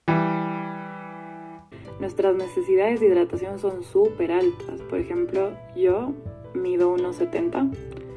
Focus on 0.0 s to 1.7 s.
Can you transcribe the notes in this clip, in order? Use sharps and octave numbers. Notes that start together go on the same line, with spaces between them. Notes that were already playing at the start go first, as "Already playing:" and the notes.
E3 G3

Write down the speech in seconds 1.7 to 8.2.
Nuestras necesidades de hidratación son súper altas. Por ejemplo, yo mido unos 70,